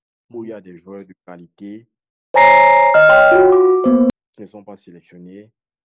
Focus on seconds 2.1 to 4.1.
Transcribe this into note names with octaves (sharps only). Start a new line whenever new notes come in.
C5 C#5 G#5 A#5 A#6 C7
D#5 F6
C#5 G5 C6
F4 F#4
D6
A#3 B3 C5